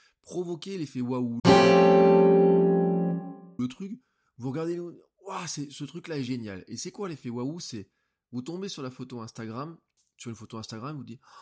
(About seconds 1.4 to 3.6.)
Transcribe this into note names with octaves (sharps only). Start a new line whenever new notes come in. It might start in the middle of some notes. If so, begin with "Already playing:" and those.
F3 G3 A3 C4 C#4 G4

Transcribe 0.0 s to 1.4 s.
Provoquer l'effet waouh.